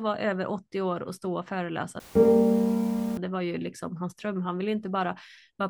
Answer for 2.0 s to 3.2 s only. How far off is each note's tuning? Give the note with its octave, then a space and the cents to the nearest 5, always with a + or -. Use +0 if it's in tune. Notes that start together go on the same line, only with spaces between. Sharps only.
G3 +10 A#3 -30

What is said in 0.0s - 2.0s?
vara över 80 år och stå och föreläsa.